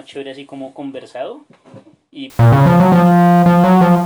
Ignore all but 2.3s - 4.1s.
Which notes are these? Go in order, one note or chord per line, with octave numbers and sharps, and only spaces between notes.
A#2
C#3
F3
F#3
F3
F3
F#3
F3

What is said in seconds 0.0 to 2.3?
chévere así como conversado. Y